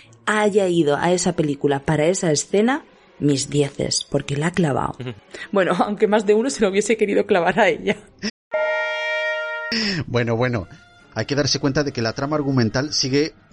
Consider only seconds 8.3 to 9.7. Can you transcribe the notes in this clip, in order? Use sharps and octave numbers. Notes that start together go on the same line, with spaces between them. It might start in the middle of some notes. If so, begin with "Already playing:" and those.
A#4 D#5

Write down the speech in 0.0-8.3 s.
haya ido a esa película para esa escena, mis dieces, porque la ha clavado. Bueno, aunque más de uno se lo hubiese querido clavar a ella.